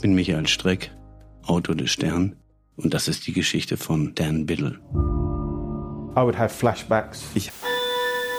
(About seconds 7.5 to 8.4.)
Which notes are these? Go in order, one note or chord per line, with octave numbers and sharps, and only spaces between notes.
B4 A6